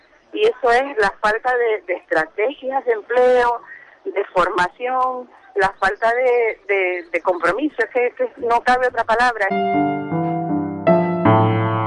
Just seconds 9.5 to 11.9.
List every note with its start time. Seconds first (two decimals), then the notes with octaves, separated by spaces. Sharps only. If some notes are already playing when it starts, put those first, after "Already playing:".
Already playing: G3 F5
9.74 D3
10.11 E3
10.49 G2
10.87 F3 E5
11.25 A2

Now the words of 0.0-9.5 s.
Y eso es la falta de, de estrategias de empleo, de formación, la falta de, de, de compromiso, es que, que no cabe otra palabra,